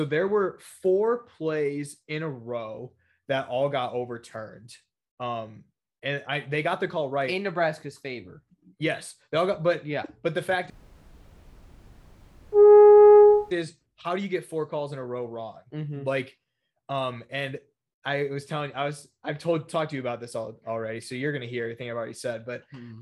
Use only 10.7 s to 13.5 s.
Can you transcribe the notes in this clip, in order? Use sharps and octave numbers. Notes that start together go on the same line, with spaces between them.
G#4